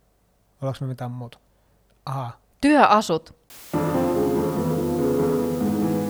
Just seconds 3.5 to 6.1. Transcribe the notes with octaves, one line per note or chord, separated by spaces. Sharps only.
F2 D4
F3 C4
C#3 G#3
F2 A3
F2 B3
F3
C#3 B3
F2
E3
G#2
E3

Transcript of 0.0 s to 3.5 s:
Ollaanko me mitään muuta? Aha, Työasut.